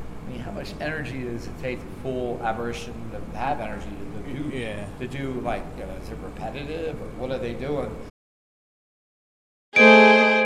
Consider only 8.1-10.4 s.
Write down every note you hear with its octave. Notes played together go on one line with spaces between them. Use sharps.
A3 G#4 C5 D#5 D7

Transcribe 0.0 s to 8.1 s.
I mean, how much energy does it take to pull apparition to have energy to Yeah. To do like, you know, is it repetitive or what are they doing?